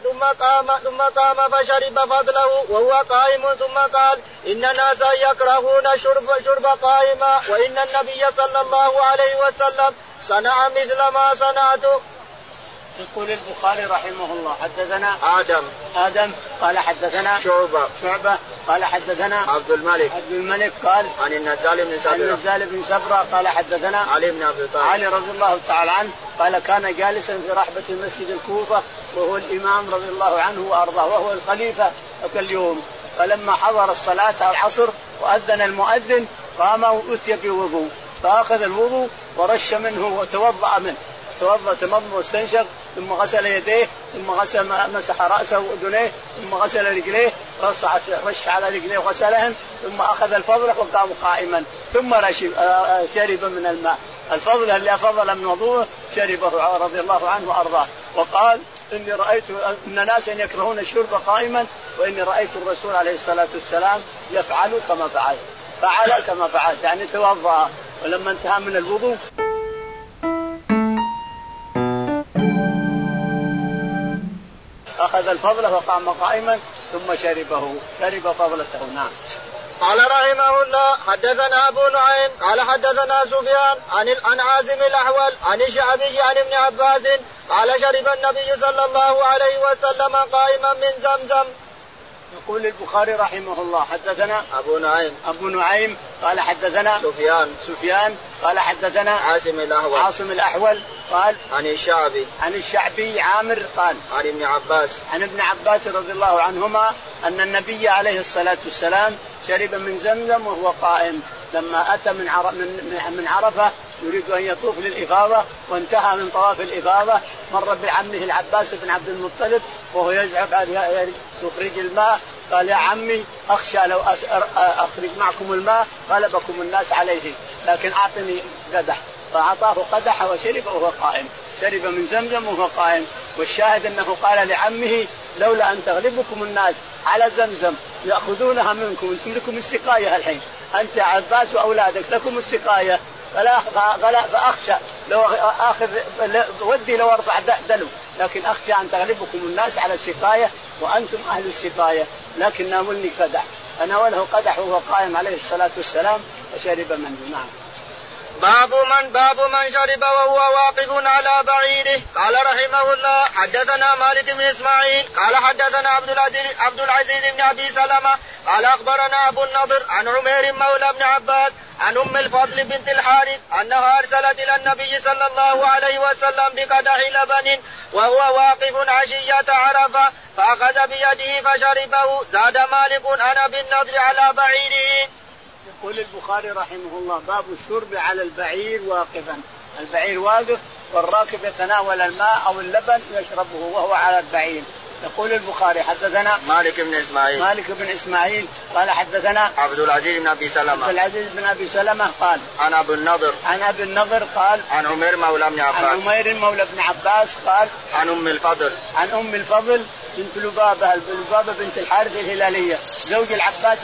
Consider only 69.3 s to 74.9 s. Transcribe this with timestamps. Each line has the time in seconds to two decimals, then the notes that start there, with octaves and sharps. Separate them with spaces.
69.38 A4
70.23 E4
70.70 A3
70.97 A#5
71.75 B2
72.07 D4
72.35 D3 F3 F#3 G#3 G5